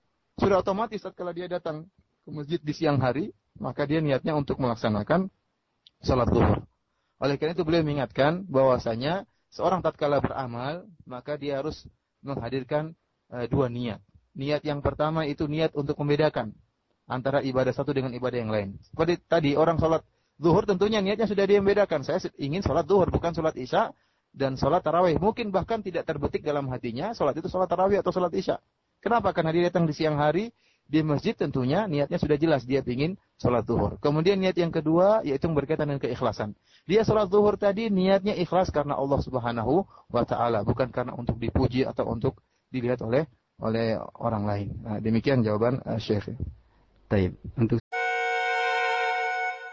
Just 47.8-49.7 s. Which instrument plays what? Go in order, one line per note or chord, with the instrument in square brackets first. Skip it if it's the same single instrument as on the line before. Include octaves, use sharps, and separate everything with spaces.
[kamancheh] A#4 C5 [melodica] F#5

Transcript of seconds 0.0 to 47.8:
Sudah otomatis kalau dia datang ke masjid di siang hari, maka dia niatnya untuk melaksanakan sholat zuhur. Oleh karena itu beliau mengingatkan bahwasanya seorang tatkala beramal, maka dia harus menghadirkan uh, dua niat. Niat yang pertama itu niat untuk membedakan antara ibadah satu dengan ibadah yang lain. Seperti tadi orang sholat zuhur tentunya niatnya sudah dia membedakan. Saya ingin sholat zuhur bukan sholat isya dan sholat tarawih. Mungkin bahkan tidak terbetik dalam hatinya sholat itu sholat tarawih atau sholat isya. Kenapa? Karena dia datang di siang hari di masjid tentunya niatnya sudah jelas dia ingin sholat zuhur. Kemudian niat yang kedua yaitu berkaitan dengan keikhlasan. Dia sholat zuhur tadi niatnya ikhlas karena Allah Subhanahu wa taala, bukan karena untuk dipuji atau untuk dilihat oleh oleh orang lain. Nah, demikian jawaban uh, Syekh. Taib. Untuk